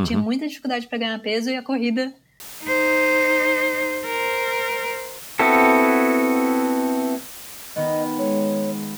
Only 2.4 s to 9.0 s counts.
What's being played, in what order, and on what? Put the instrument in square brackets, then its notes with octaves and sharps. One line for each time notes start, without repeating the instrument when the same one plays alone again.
[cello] D#4 C5
A#4 C5
[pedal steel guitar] B3 C4 E4 F#4 A4
[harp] D#3 B3 [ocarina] D#5
[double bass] G#3 [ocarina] C#5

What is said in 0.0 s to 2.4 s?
uhum. tinha muita dificuldade para ganhar peso e a corrida